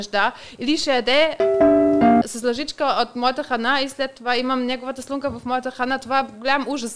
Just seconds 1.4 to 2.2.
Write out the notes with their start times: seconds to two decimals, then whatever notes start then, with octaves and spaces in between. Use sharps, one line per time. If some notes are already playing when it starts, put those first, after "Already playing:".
Already playing: G4 E5
1.60 D4 E5
2.01 A#3 F5